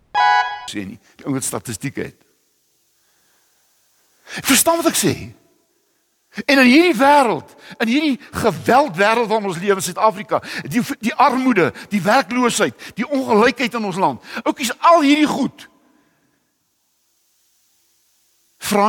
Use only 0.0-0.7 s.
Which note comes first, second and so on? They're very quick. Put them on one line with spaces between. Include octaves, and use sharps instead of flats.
G#5 B5 F#5